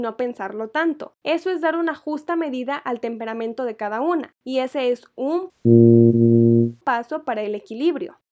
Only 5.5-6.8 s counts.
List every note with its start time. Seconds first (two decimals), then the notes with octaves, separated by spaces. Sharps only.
5.65 A#2
6.13 A#2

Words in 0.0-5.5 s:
no pensarlo tanto. Eso es dar una justa medida al temperamento de cada una, y ese es un